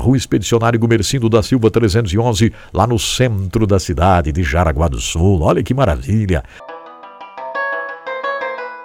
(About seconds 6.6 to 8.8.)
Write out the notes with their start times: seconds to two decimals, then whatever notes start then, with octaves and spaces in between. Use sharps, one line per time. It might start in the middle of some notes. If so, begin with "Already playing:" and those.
Already playing: C3 D5
6.69 E3
6.86 B3
7.03 G3
7.21 G3
7.37 C3
7.55 C3 C#5
7.72 E3
7.89 E3
8.07 A#3 C5
8.23 E3 C#5
8.41 A#3 C5
8.58 E3 B4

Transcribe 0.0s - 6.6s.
rua Expedicionário Gumercindo da Silva 311, lá no centro da cidade de Jaraguá do Sul. Olha que maravilha.